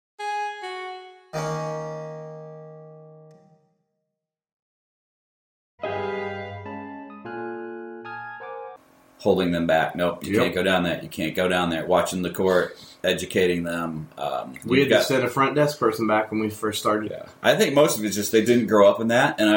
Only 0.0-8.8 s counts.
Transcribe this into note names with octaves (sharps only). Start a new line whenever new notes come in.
G#4
F#4
D#3 A#3 C#4
G2 G4 G#4 B4 D#5 F5
G#3 C#4 A5 B5
D#6
A#2 F4 A4 G#5 F6 F#6
G#5 A5 D#6 F6 G#6
A#4 C5 F#5 G#5 D6